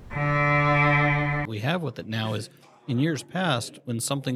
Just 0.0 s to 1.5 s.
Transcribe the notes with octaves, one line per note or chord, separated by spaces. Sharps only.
D3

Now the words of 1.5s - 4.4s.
we have with it now is in years past when something